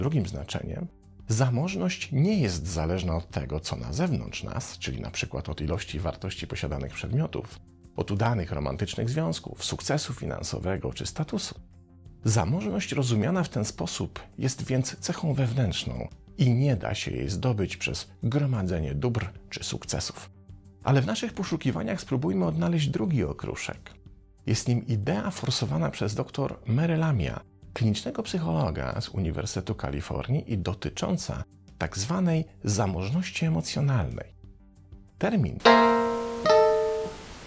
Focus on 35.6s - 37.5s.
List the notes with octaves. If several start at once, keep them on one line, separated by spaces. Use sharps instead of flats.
A#3 A#4 C5 E5 G#5 A#5
A4 D#5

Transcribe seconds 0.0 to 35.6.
drugim znaczeniem, Zamożność nie jest zależna od tego, co na zewnątrz nas, czyli na przykład od ilości i wartości posiadanych przedmiotów, od udanych romantycznych związków, sukcesu finansowego czy statusu. Zamożność rozumiana w ten sposób jest więc cechą wewnętrzną i nie da się jej zdobyć przez gromadzenie dóbr czy sukcesów. Ale w naszych poszukiwaniach spróbujmy odnaleźć drugi okruszek. Jest nim idea forsowana przez dr Mary Lamia, klinicznego psychologa z Uniwersytetu Kalifornii i dotycząca tak zwanej zamożności emocjonalnej. Termin